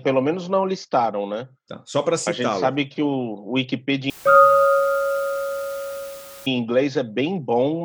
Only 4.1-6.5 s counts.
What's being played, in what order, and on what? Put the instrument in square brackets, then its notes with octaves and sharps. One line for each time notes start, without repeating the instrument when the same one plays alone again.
[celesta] C#5 D#6 F6